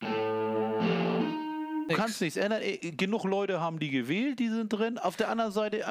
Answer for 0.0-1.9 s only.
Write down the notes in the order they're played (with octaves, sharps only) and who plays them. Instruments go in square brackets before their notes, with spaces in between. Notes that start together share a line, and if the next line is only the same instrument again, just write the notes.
[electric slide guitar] A2 A3
F3 A3 A#3 G4 A4
D#4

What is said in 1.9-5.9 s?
Nix. kannst nichts ändern. Äh, genug Leute haben die gewählt, die sind drin. Auf der anderen Seite,